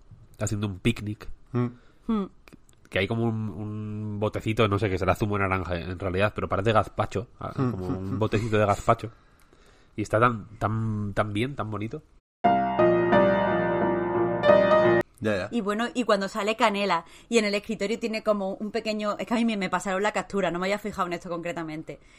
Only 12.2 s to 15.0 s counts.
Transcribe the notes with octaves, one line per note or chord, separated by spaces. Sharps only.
C2 F5
A#2 F3 D#5
C2 D5
A#2 F3
C2
A#2 F3
D5
C2 D#5
D#5
A#2 F3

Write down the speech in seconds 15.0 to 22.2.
Ya, ya. Y bueno, y cuando sale Canela y en el escritorio tiene como un pequeño... Es que a mí me, pasaron la captura, no me había fijado en esto concretamente.